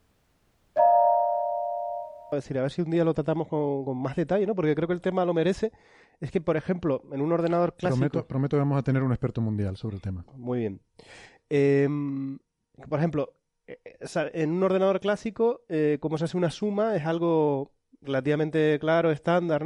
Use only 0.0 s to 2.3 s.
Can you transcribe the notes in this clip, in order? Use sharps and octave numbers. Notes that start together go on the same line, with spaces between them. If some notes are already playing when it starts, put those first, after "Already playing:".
D5 D#5 F5 A#5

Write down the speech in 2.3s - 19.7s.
Es decir, a ver si un día lo tratamos con, con más detalle, ¿no? Porque creo que el tema lo merece es que, por ejemplo, en un ordenador clásico... Prometo, prometo que vamos a tener un experto mundial sobre el tema. Muy bien. Em, por ejemplo, eh, en un ordenador clásico, eh, cómo se hace una suma es algo relativamente claro, estándar,